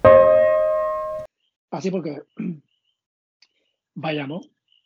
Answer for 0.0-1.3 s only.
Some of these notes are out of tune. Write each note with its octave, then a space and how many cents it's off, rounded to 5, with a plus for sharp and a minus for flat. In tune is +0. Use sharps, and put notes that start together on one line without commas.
C5 +35 D#5 +0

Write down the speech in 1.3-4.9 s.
así porque Bayamón